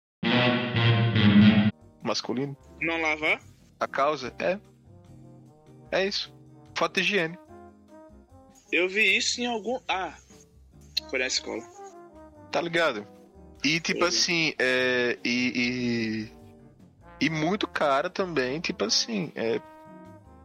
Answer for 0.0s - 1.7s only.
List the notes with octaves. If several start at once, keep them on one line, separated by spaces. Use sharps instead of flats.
A#2
B2
A#2
A2
G#2
A2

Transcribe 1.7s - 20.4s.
masculino. Não lavar? A causa é. É isso. Falta de higiene. Eu vi isso em algum. Ah, foi na escola. Tá ligado? E tipo assim, é. E, e. E muito cara também, tipo assim, é.